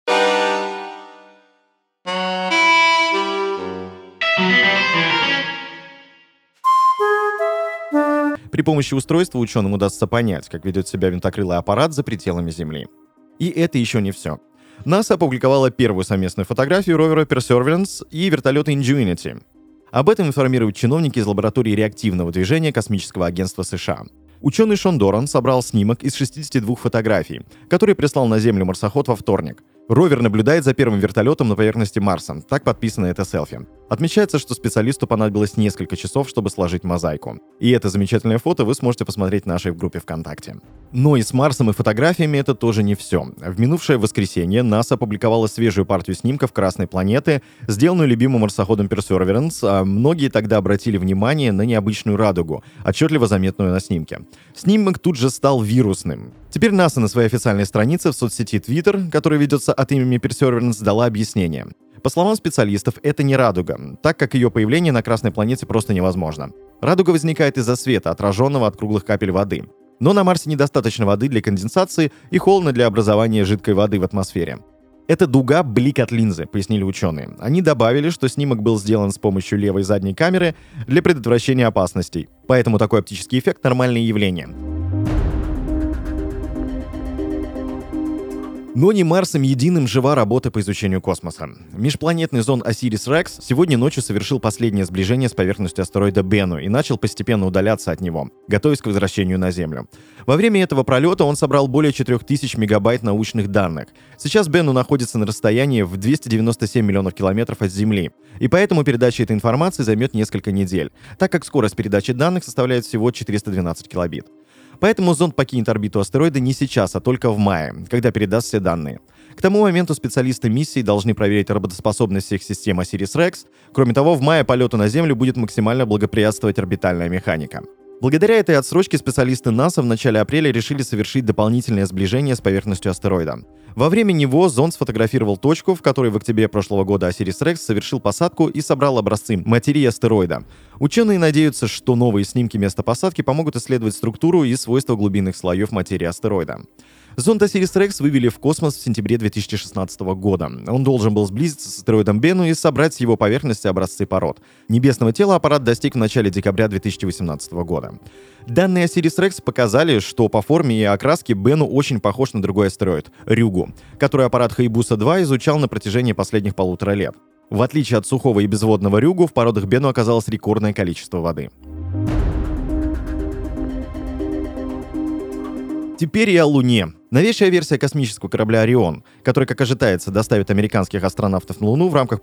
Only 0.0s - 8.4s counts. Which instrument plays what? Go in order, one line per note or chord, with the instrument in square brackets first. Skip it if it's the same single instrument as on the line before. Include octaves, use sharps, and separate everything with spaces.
[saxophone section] G3 D4 D#4 G4 B4 F#5
[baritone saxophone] F#3
E4
G3
F#2
[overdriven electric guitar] E5
F#3
B3
G3
C5
E3
A#4
C#4
[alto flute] C6
G#4
E5
D4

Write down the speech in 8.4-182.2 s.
При помощи устройства ученым удастся понять, как ведет себя винтокрылый аппарат за пределами Земли. И это еще не все. НАСА опубликовала первую совместную фотографию ровера Perseverance и вертолета Ingenuity. Об этом информируют чиновники из лаборатории реактивного движения Космического агентства США. Ученый Шон Доран собрал снимок из 62 фотографий, который прислал на Землю марсоход во вторник. Ровер наблюдает за первым вертолетом на поверхности Марса. Так подписано это селфи. Отмечается, что специалисту понадобилось несколько часов, чтобы сложить мозаику. И это замечательное фото вы сможете посмотреть в нашей группе ВКонтакте. Но и с Марсом и фотографиями это тоже не все. В минувшее воскресенье НАСА опубликовала свежую партию снимков Красной планеты, сделанную любимым марсоходом Perseverance, а многие тогда обратили внимание на необычную радугу, отчетливо заметную на снимке. Снимок тут же стал вирусным. Теперь НАСА на своей официальной странице в соцсети Twitter, которая ведется от имени Perseverance, дала объяснение. По словам специалистов, это не радуга, так как ее появление на Красной планете просто невозможно. Радуга возникает из-за света, отраженного от круглых капель воды. Но на Марсе недостаточно воды для конденсации и холодно для образования жидкой воды в атмосфере. Это дуга блик от линзы, пояснили ученые. Они добавили, что снимок был сделан с помощью левой задней камеры для предотвращения опасностей. Поэтому такой оптический эффект— нормальное явление. Но не Марсом единым жива работа по изучению космоса. Межпланетный зон Осирис-Рекс сегодня ночью совершил последнее сближение с поверхностью астероида Бену и начал постепенно удаляться от него, готовясь к возвращению на Землю. Во время этого пролета он собрал более 4000 мегабайт научных данных. Сейчас Бену находится на расстоянии в 297 миллионов километров от Земли, и поэтому передача этой информации займет несколько недель, так как скорость передачи данных составляет всего 412 килобит. Поэтому зонд покинет орбиту астероида не сейчас, а только в мае, когда передаст все данные. К тому моменту специалисты миссии должны проверить работоспособность всех систем Osiris-Rex. Кроме того, в мае полету на Землю будет максимально благоприятствовать орбитальная механика. Благодаря этой отсрочке специалисты НАСА в начале апреля решили совершить дополнительное сближение с поверхностью астероида. Во время него зонд сфотографировал точку, в которой в октябре прошлого года Осирис Рекс совершил посадку и собрал образцы материи астероида. Ученые надеются, что новые снимки места посадки помогут исследовать структуру и свойства глубинных слоев материи астероида. Зонд Осирис Рекс вывели в космос в сентябре 2016 года. Он должен был сблизиться с астероидом Бену и собрать с его поверхности образцы пород. Небесного тела аппарат достиг в начале декабря 2018 года. Данные Осирис Рекс показали, что по форме и окраске Бену очень похож на другой астероид— Рюгу, который аппарат Хайбуса-2 изучал на протяжении последних полутора лет. В отличие от сухого и безводного Рюгу, в породах Бену оказалось рекордное количество воды. Теперь и о Луне. Новейшая версия космического корабля «Орион», который, как ожидается, доставит американских астронавтов на Луну в рамках